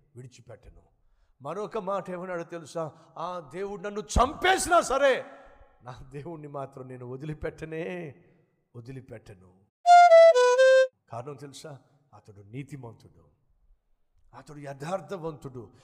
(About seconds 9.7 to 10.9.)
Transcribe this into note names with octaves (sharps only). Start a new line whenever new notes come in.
F5
E5
B4
C5